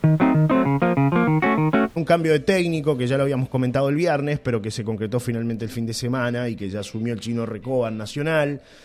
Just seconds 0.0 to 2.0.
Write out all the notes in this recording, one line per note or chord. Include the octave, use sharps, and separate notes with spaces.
D#3
F#3 A3 C4 D#4
D#3
F#3 A3 C4 D#4
C#3
F3 A#3
C#3
F3 A#3
D#3
A3 C#4 F#4
D#3
A3 C#4 F#4